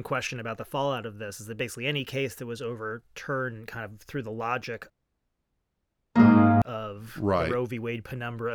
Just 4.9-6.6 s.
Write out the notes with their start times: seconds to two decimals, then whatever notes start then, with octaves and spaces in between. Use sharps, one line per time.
6.15 G#2 A#3 F4